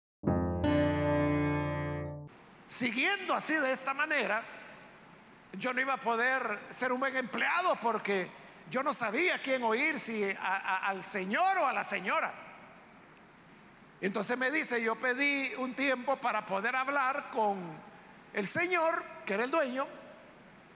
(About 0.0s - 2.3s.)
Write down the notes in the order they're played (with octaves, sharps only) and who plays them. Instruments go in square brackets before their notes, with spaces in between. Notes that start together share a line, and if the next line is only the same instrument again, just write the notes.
[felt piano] G#1 F2
[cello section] D3 [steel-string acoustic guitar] D4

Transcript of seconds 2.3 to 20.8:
siguiendo así de esta manera, yo no iba a poder ser un buen empleado porque yo no sabía quién oír, si al señor o a la señora. Entonces me dice, yo pedí un tiempo para poder hablar con el señor, que era el dueño,